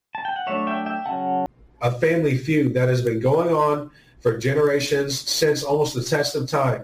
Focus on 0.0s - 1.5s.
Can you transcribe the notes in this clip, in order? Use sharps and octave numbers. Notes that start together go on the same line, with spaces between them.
A5
G5
F#5
F#3 A3 D4 C#5 E5
E5 G5
E5 G5
C#3 F#3 C#4 F#5 A5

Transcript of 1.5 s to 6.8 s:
a family feud that has been going on for generations since almost the test of time.